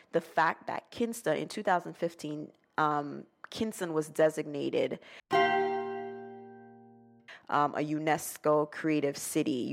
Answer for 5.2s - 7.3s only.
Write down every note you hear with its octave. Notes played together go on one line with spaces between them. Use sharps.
A#2 G4 F5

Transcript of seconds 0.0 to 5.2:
the fact that Kingston in 2015, um, was designated